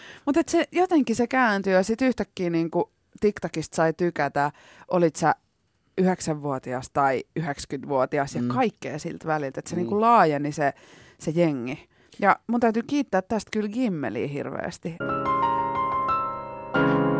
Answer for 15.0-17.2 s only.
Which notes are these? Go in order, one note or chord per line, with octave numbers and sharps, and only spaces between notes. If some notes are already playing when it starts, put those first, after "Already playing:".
Already playing: C3 E3 G#3 C#4 F6
E6
C6
A#5
A#5
C6
C6
E6
C#3 E3 G#3 C4 F6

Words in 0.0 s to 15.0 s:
Mutta se, jotenkin se kääntyi ja sitten yhtäkkiä niinku TikTokista sai tykätä, olit sä 9-vuotias tai 90-vuotias ja Mm. kaikkea siltä väliltä. Että se Mm. niinku laajeni se, se jengi. Ja mun täytyy kiittää tästä kyllä Gimmeliä hirveästi.